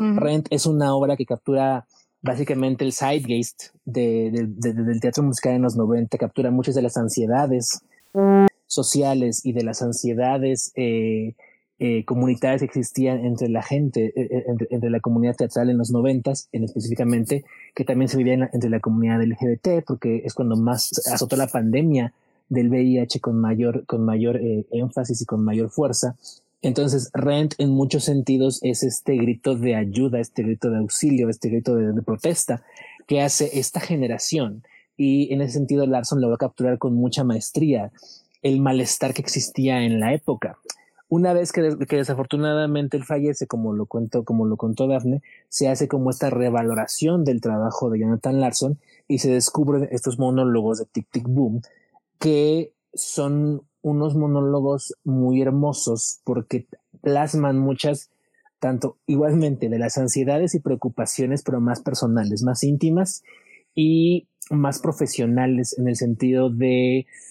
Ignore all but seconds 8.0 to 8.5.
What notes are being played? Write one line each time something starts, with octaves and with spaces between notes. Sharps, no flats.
G3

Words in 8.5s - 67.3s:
sociales y de las ansiedades eh, eh, comunitarias que existían entre la gente, eh, entre, la comunidad teatral en los noventas, en específicamente, que también se vivía entre la comunidad LGBT, porque es cuando más azotó la pandemia del VIH con mayor, con mayor énfasis y con mayor fuerza. Entonces, Rent en muchos sentidos es este grito de ayuda, este grito de auxilio, este grito de, protesta que hace esta generación. Y en ese sentido, Larson lo va a capturar con mucha maestría el malestar que existía en la época. Una vez que, desafortunadamente él fallece, como lo cuento, como lo contó Daphne, se hace como esta revaloración del trabajo de Jonathan Larson y se descubren estos monólogos de Tic Tic Boom que son unos monólogos muy hermosos porque plasman muchas, tanto igualmente de las ansiedades y preocupaciones, pero más personales, más íntimas y más profesionales en el sentido de